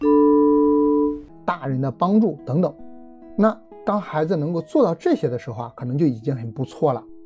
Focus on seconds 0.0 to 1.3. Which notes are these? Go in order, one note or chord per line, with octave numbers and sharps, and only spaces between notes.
D4 A4 B5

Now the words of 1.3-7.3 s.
大人的帮助等等。那当孩子能够做到这些的时候啊，可能就已经很不错了。